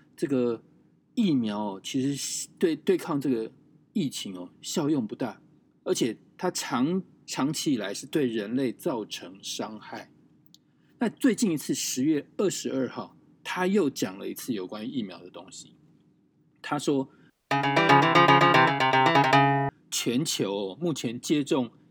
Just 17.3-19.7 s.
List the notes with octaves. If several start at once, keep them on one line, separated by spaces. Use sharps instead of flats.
C#3
C#3
E3 G3
C#3 F3
C3 E3
C#3 F3
C#3 F3
C#3 F3
C3 E3
C#3
C3
C3
E3
C#3
C3
C#3